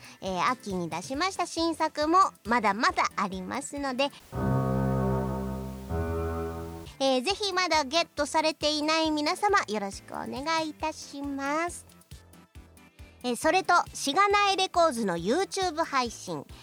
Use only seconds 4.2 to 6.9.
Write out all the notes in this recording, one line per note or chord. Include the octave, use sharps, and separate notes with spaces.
C2
E2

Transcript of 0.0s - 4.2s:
えー、秋に出しました新作もまだまだありますので、